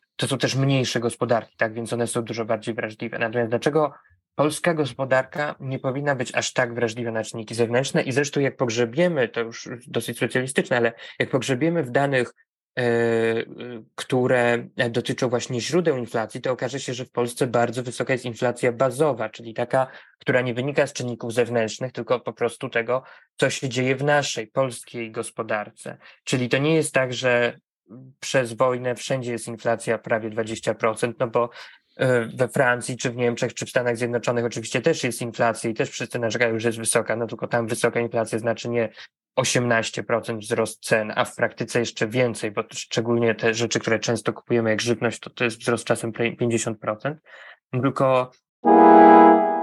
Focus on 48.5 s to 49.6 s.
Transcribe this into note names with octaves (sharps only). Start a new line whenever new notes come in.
G3 A#3 B3 E4 G#4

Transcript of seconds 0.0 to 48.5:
to są też mniejsze gospodarki, tak, więc one są dużo bardziej wrażliwe. Natomiast dlaczego polska gospodarka nie powinna być aż tak wrażliwa na czynniki zewnętrzne i zresztą jak pogrzebiemy, to już dosyć socjalistyczne, ale jak pogrzebiemy w danych, e, które dotyczą właśnie źródeł inflacji, to okaże się, że w Polsce bardzo wysoka jest inflacja bazowa, czyli taka, która nie wynika z czynników zewnętrznych, tylko po prostu tego, co się dzieje w naszej polskiej gospodarce. Czyli to nie jest tak, że przez wojnę wszędzie jest inflacja prawie 20%, no bo we Francji, czy w Niemczech, czy w Stanach Zjednoczonych oczywiście też jest inflacja i też wszyscy narzekają, że jest wysoka, no tylko tam wysoka inflacja znaczy nie 18% wzrost cen, a w praktyce jeszcze więcej, bo szczególnie te rzeczy, które często kupujemy jak żywność, to to jest wzrost czasem 50%, tylko